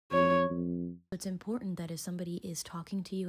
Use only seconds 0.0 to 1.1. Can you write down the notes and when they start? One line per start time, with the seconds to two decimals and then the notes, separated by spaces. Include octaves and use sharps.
0.12 F2 C#5
0.50 F2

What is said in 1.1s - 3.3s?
it's important that if somebody is talking to you